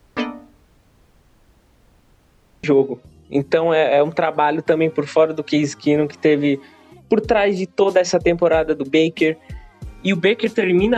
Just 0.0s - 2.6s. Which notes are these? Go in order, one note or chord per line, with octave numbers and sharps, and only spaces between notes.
A#3 B3 D4 A4 D5 D#5